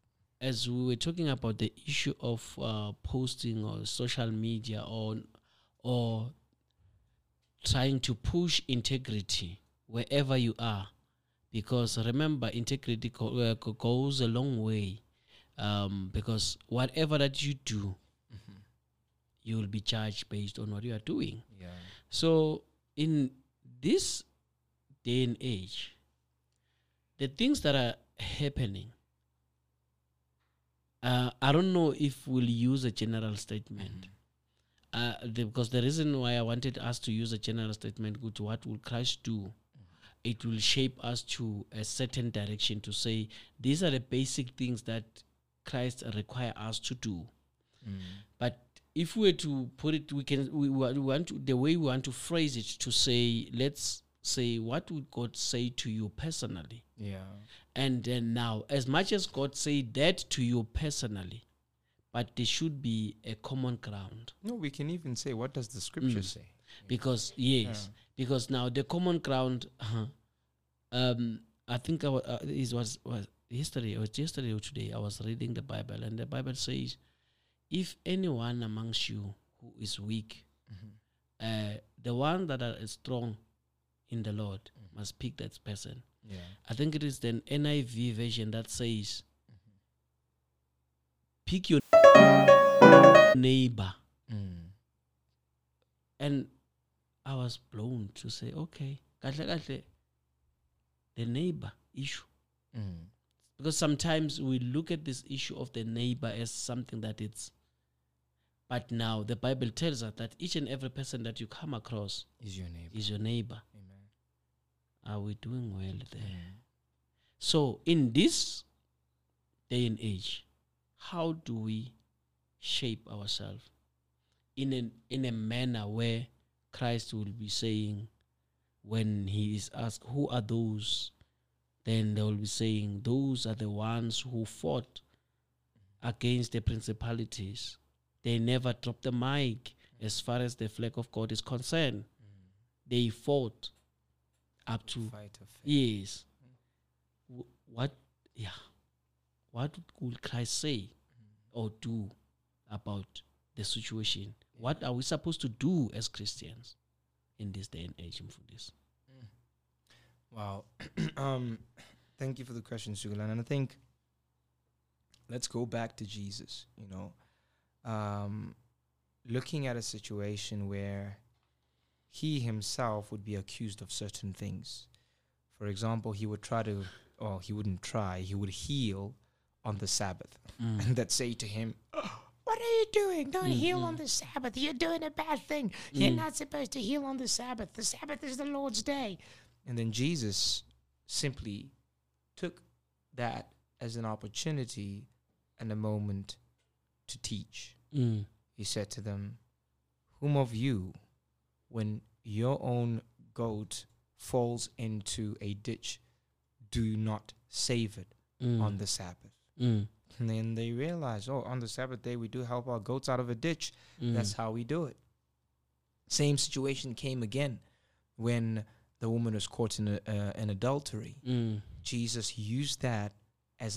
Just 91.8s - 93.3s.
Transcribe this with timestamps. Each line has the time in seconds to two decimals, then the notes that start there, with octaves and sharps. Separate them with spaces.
91.93 E5
92.04 C#5
92.15 C#3 G3 D#5
92.48 C#5
92.81 C#3 E3 G3 B4
92.92 C#5
93.03 C#5
93.15 D#5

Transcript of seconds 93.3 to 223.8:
neighbor. Mm. And I was blown to say, okay, the neighbor issue. Mm. Because sometimes we look at this issue of the neighbor as something that it's, but now the Bible tells us that each and every person that you come across Is your neighbor. is your neighbor. Are we doing well there? Mm. So, in this day and age, how do we shape ourselves in a, in a manner where Christ will be saying, when he is asked, Who are those? Then they will be saying, Those are the ones who fought against the principalities. They never dropped the mic as far as the flag of God is concerned. They fought up to Fight of faith. Yes. W- What, yeah. What would Christ say or do about the situation? What are we supposed to do as Christians in this day and age? Mfundisi? Wow. um, thank you for the question, Sugulan. And I think let's go back to Jesus, you know. Um, looking at a situation where he himself would be accused of certain things. For example, he would try to, or he wouldn't try, he would heal on the Sabbath. Mm. And that say to him, What are you doing? Don't heal on the Sabbath. You're doing a bad thing. You're not supposed to heal on the Sabbath. The Sabbath is the Lord's day. And then Jesus simply took that as an opportunity and a moment to teach. Mm. He said to them, Whom of you, when your own goat falls into a ditch, do not save it Mm. on the Sabbath? Mm. And then they realize, oh, on the Sabbath day, we do help our goats out of a ditch. Mm. That's how we do it. Same situation came again when the woman was caught in a, uh, an adultery. Mm. Jesus used that as